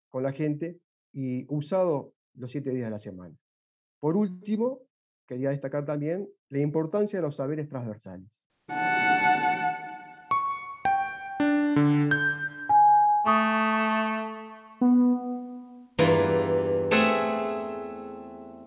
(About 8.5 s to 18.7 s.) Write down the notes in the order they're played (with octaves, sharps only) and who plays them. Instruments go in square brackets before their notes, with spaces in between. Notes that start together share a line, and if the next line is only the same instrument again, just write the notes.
[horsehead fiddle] F#5 A5
[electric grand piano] C#6
G5
D4
D3
G6
[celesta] G#5
[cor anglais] A3 [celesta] C#6 D#6
[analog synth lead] B3
[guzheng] E2 G2 E3 A#3 F4 A#5
A3 C4 G#4 A4 E5 F#5